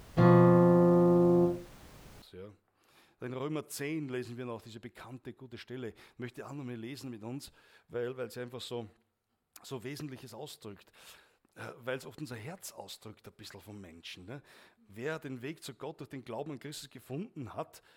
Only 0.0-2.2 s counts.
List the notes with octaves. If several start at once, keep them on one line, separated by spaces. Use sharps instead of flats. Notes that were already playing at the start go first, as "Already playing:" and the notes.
F2 B2 F3